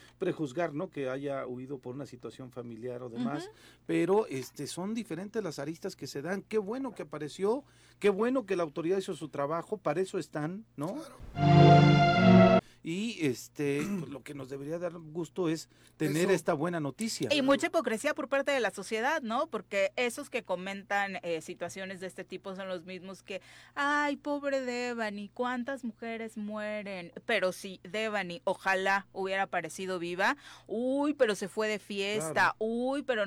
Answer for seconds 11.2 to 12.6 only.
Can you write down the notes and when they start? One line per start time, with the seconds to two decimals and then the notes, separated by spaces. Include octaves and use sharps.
11.33 G2 D3 F3 F5
12.11 A#2 F#3 E5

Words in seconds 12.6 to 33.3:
Y este pues, lo que nos debería dar gusto es tener esta buena noticia. Y mucha hipocresía por parte de la sociedad, ¿no? Porque esos que comentan eh, situaciones de este tipo son los mismos que, ay, pobre Devani, cuántas mujeres mueren. Pero si Devani, ojalá hubiera aparecido viva, uy, pero se fue de fiesta, uy, pero